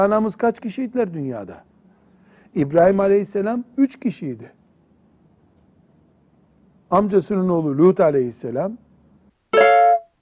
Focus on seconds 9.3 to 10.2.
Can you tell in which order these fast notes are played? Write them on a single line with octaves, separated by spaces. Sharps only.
A4 C#5 F5